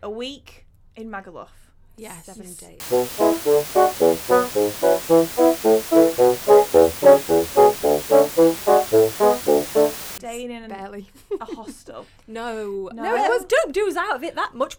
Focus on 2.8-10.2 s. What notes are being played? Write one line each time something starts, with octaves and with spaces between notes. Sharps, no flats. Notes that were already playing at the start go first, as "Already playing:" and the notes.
B2
G#3 B3 E4
D3
G#3 D4 F#4
E2
B2 F#3 B3
G#2
F#3 C#4 E4 B4
E3
B3 E4
A2
E3 A3 E4
B2
G#3 C#4 G#4 B4
E2
D3 F#3 C#4 G#4
E2
B2 G#3 C#4 G#4
D2
D3 A3 C#4
E3
G#3 D4 F#4
A2
G#3 B3
D2
D3 A3